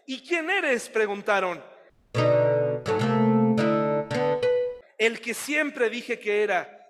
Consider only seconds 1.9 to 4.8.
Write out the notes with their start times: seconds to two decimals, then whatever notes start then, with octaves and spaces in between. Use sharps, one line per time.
2.15 B2 D3 D#4
2.86 G#2 F#3 A3
2.99 C3 A3 A#3
3.57 D3 D#4 E4
4.11 D3 B3
4.43 B4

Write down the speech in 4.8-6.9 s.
el que siempre dije que era.